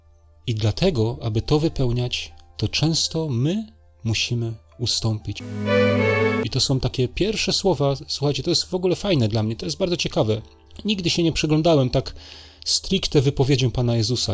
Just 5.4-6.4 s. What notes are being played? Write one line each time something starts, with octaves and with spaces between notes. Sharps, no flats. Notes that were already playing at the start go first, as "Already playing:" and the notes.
Already playing: G#2 G#3 B3
B4 D5
A4 C#5